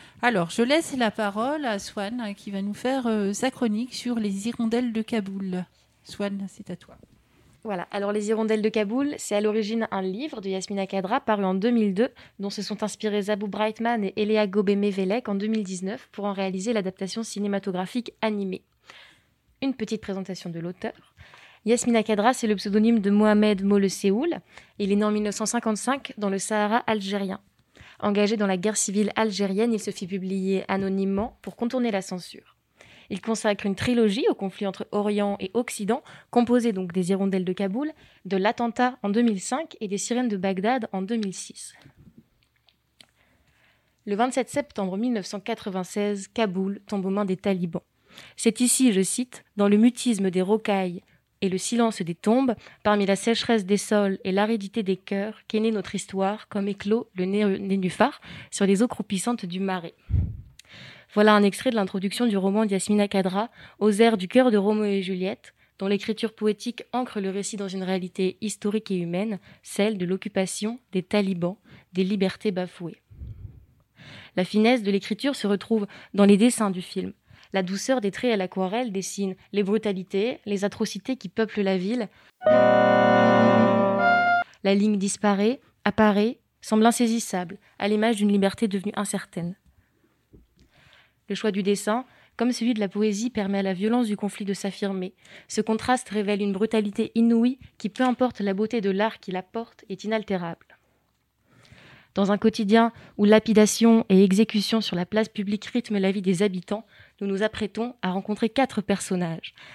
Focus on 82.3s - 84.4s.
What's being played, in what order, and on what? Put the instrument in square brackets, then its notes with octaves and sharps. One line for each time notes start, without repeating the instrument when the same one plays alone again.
[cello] A#2 C4 [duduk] G3 [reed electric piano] D#5 [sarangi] F#5
[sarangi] F5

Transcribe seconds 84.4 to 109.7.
La ligne disparaît, apparaît, semble insaisissable, à l'image d'une liberté devenue incertaine. Le choix du dessin, comme celui de la poésie, permet à la violence du conflit de s'affirmer. Ce contraste révèle une brutalité inouïe qui, peu importe la beauté de l'art qui la porte, est inaltérable. Dans un quotidien où lapidation et exécution sur la place publique rythment la vie des habitants, nous nous apprêtons à rencontrer quatre personnages,